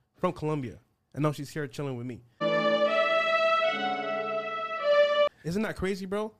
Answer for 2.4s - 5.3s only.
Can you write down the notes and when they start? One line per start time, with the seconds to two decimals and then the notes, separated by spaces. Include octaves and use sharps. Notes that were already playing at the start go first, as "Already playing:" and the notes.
Already playing: E3 A3 D4 D5
2.91 E5
3.66 D3 G#3 C#4 F#5
4.04 E5
4.80 D5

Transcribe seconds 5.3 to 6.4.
Isn't that crazy, bro?